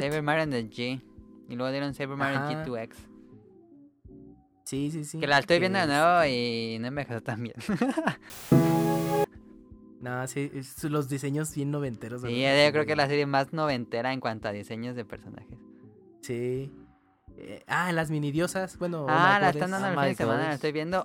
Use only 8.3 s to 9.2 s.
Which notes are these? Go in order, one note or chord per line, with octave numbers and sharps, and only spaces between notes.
E3 G#4 C#5 G#5